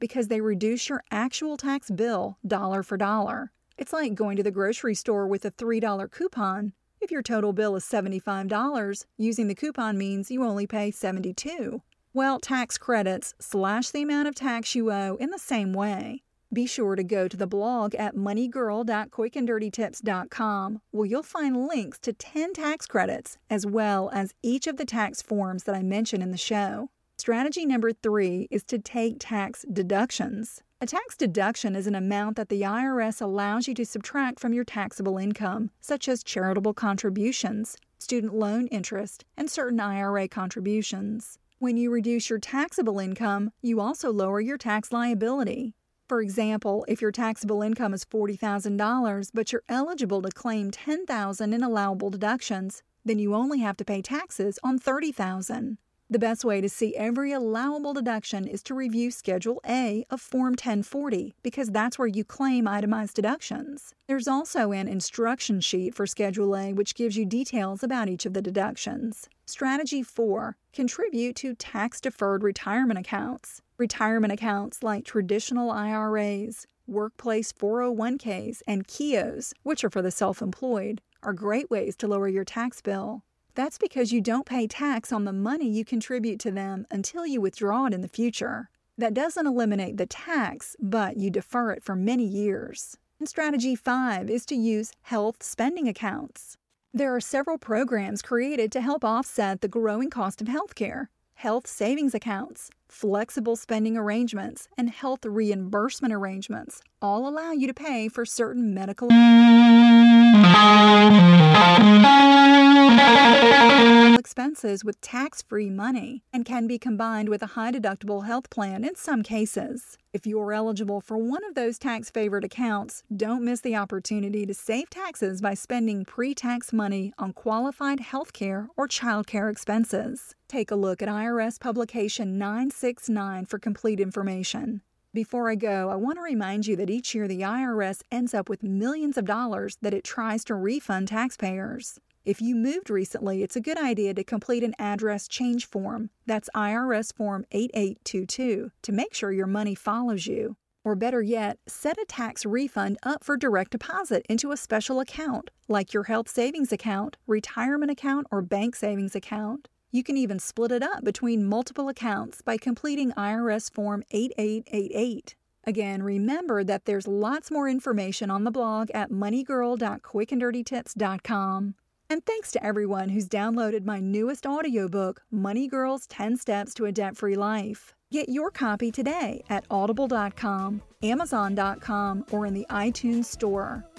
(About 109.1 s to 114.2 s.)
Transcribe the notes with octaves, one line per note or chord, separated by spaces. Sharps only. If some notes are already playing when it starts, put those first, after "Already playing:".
Already playing: A#3
G#3
F3
G#3
G#3
F3
D#3
G#3
F3
A#3
G#3
C#4
A#3
C#4
A#3
C#4
A#3
C#4
A#3
C#4
A#3
C#4
A#3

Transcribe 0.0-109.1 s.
because they reduce your actual tax bill dollar for dollar. It's like going to the grocery store with a $3 coupon if your total bill is $75, using the coupon means you only pay 72. Well, tax credits slash the amount of tax you owe in the same way. Be sure to go to the blog at moneygirl.quickanddirtytips.com where you'll find links to 10 tax credits as well as each of the tax forms that I mention in the show. Strategy number three is to take tax deductions. A tax deduction is an amount that the IRS allows you to subtract from your taxable income, such as charitable contributions, student loan interest, and certain IRA contributions. When you reduce your taxable income, you also lower your tax liability. For example, if your taxable income is $40,000 but you're eligible to claim $10,000 in allowable deductions, then you only have to pay taxes on $30,000. The best way to see every allowable deduction is to review Schedule A of Form 1040 because that's where you claim itemized deductions. There's also an instruction sheet for Schedule A which gives you details about each of the deductions. Strategy 4 Contribute to tax deferred retirement accounts. Retirement accounts like traditional IRAs, workplace 401ks, and Keoghs, which are for the self employed, are great ways to lower your tax bill. That's because you don't pay tax on the money you contribute to them until you withdraw it in the future. That doesn't eliminate the tax, but you defer it for many years. And strategy 5 is to use health spending accounts. There are several programs created to help offset the growing cost of healthcare. Health savings accounts, flexible spending arrangements, and health reimbursement arrangements all allow you to pay for certain medical